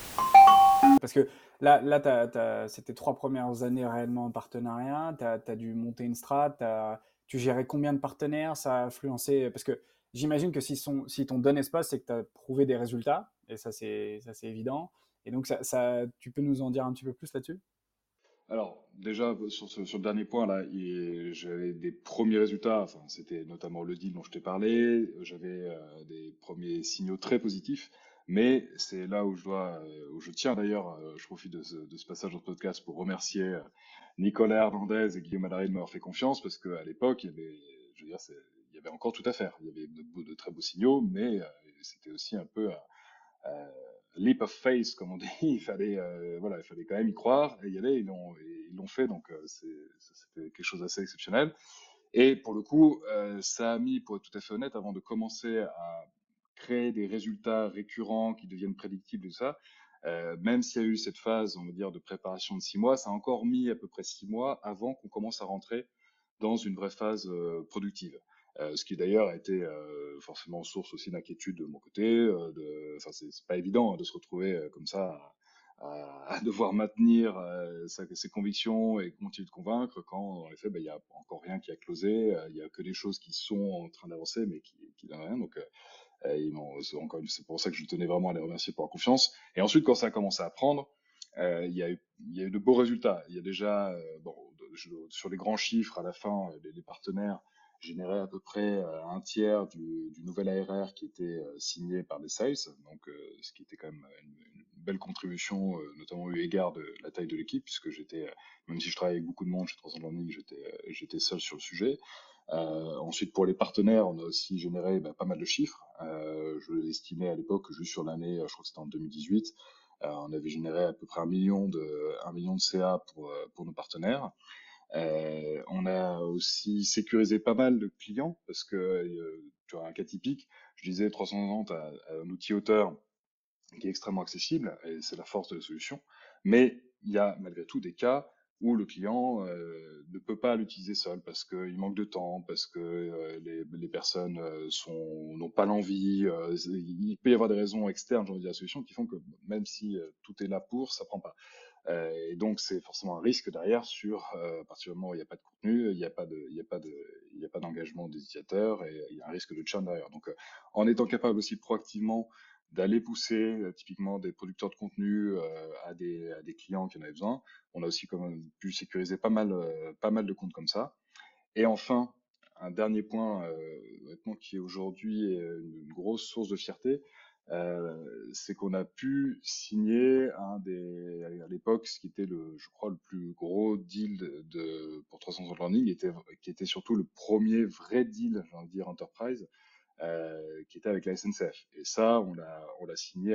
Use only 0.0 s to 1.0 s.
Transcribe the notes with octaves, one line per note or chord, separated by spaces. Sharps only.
C6
G5
C#6
C#4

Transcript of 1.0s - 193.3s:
Parce que là, là c'était trois premières années réellement en partenariat. Tu as, dû monter une strat. Tu gérais combien de partenaires Ça a influencé Parce que j'imagine que si, son, si ton donne espace, c'est que tu as prouvé des résultats. Et ça, c'est évident. Et donc, ça, ça, tu peux nous en dire un petit peu plus là-dessus? Alors, déjà, sur, ce, sur le dernier point, là, j'avais des premiers résultats. Enfin, c'était notamment le deal dont je t'ai parlé. J'avais euh, des premiers signaux très positifs. Mais c'est là où je dois, euh, où je tiens d'ailleurs, euh, je profite de ce, de ce passage le podcast pour remercier Nicolas Hernandez et Guillaume Allary de m'avoir fait confiance parce qu'à l'époque, il y avait, je veux dire, il y avait encore tout à faire. Il y avait de, de très beaux signaux, mais c'était aussi un peu euh, leap of faith, comme on dit. il fallait, euh, voilà, il fallait quand même y croire et y aller. Ils l'ont, ils l'ont fait, donc euh, c'était quelque chose d'assez exceptionnel. Et pour le coup, ça a mis, pour être tout à fait honnête, avant de commencer à créer des résultats récurrents qui deviennent prédictibles et tout ça, euh, même s'il y a eu cette phase, on va dire, de préparation de six mois, ça a encore mis à peu près six mois avant qu'on commence à rentrer dans une vraie phase productive. Euh, ce qui d'ailleurs a été euh, forcément source aussi d'inquiétude de mon côté. Euh, enfin, c'est pas évident hein, de se retrouver comme ça à, à devoir maintenir ses convictions et continuer de convaincre quand, en effet, ben, il y a encore rien qui a closé, il y a que des choses qui sont en train d'avancer mais qui, qui donnent rien. Donc, c'est encore c'est pour ça que je tenais vraiment à les remercier pour leur confiance. Et ensuite, quand ça a commencé à prendre, euh, il, y a eu, y a eu de beaux résultats. Il y a déjà, bon, sur les grands chiffres, à la fin, les, les partenaires générait à peu près euh, un tiers du, du, nouvel ARR qui était euh, signé par les sales, donc euh, ce qui était quand même une, une belle contribution, notamment eu égard de la taille de l'équipe, puisque j'étais, même si je travaille avec beaucoup de monde chez 300 Learning, j'étais, j'étais seul sur le sujet. Euh, ensuite, pour les partenaires, on a aussi généré bah, pas mal de chiffres. Euh, je l'estimais à l'époque, juste sur l'année, je crois que c'était en 2018, euh, on avait généré à peu près un million de, un million de CA pour, pour nos partenaires. Euh, on a aussi sécurisé pas mal de clients parce que euh, tu as un cas typique. Je disais 390 à, un outil auteur qui est extrêmement accessible et c'est la force de la solution. Mais il y a malgré tout des cas où le client euh, ne peut pas l'utiliser seul parce qu'il manque de temps, parce que euh, les, les, personnes euh, sont n'ont pas l'envie. il peut y avoir des raisons externes, j'ai envie de la solution qui font que même si tout est là pour, ça prend pas. et donc c'est forcément un risque derrière sur à partir du moment où il n'y a pas de contenu, il n'y a pas de, il y a pas de, il y a pas d'engagement des utilisateurs et il y a un risque de churn derrière. Donc en étant capable aussi proactivement d'aller pousser euh, typiquement des producteurs de contenu euh, à, des, à des clients qui en avaient besoin. On a aussi même pu sécuriser pas mal, euh, pas mal de comptes comme ça. Et enfin, un dernier point honnêtement qui est aujourd'hui une, grosse source de fierté, euh, c'est qu'on a pu signer un des à l'époque ce qui était le je crois le plus gros deal de, de pour 300 learning était qui était surtout le premier vrai deal j'ai envie de dire enterprise euh, qui était avec la SNCF. Et ça, on l'a, on l'a signé.